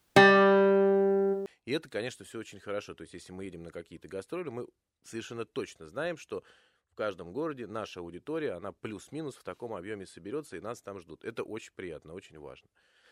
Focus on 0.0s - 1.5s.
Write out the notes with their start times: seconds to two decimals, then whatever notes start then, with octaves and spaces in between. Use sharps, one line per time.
0.16 G3